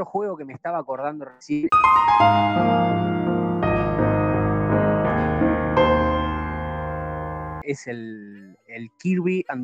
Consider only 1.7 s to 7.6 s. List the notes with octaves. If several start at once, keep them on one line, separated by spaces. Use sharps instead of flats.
D#6
C6
A#5
G#5
G#2 F5
F3 A#3
G#2
F3 A#3
G#1 D#5
G#2 G#3 C4
G#1
G#2 G#3 C4
D#2
D#3 C4
D#2 C5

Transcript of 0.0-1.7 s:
juego que me estaba acordando recién